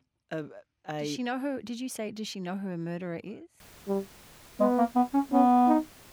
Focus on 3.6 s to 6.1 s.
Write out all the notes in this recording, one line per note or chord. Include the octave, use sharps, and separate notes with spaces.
G3
G#3 B3
A#3
B3
C#4
B3 C#4
D#4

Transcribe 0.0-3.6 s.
a, a Does she know who? Did you say? Does she know who a murderer is?